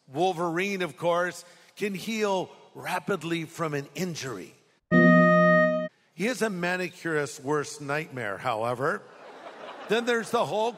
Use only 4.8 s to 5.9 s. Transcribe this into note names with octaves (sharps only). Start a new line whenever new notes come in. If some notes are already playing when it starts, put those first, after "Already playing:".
F3 B3 D#5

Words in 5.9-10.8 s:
He is a manicurist's worst nightmare, however. then there's the Hulk.